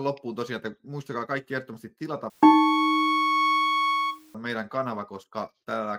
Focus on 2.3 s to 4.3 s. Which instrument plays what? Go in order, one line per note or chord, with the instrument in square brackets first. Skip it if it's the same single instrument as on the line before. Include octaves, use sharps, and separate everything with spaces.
[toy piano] D#4 [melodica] C#6